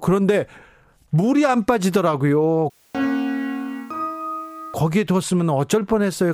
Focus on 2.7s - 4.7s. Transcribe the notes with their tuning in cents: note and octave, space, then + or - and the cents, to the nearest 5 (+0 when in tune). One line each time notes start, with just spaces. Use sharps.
A#3 +0 C#4 -30 F#5 +0
E4 -45 D#6 +0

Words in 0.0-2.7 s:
그런데 물이 안 빠지더라고요.